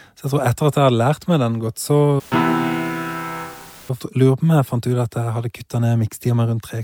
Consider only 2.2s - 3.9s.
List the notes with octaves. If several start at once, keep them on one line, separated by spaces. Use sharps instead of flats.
C3 E3 B3